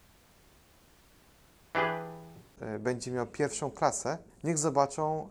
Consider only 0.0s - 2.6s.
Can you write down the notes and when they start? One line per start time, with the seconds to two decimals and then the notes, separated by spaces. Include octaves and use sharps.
1.75 E3 D4 G4 G#4 B4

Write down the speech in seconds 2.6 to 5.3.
e, będzie miał pierwszą klasę, niech zobaczą,